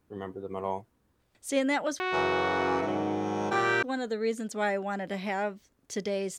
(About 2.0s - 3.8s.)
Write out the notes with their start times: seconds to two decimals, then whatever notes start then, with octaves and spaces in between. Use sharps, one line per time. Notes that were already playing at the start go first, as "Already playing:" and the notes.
Already playing: F#4
2.13 F#2 C#3 E3
2.82 G#2 D#3 F#3
3.51 A#2 G4